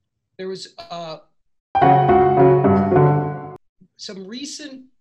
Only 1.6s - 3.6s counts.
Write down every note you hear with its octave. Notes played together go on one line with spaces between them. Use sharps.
G5
C#3 F#3 F#4 F#5
C#2 F#4 F#5
C#3 F#3
G2
D3 F#3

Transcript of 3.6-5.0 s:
some recent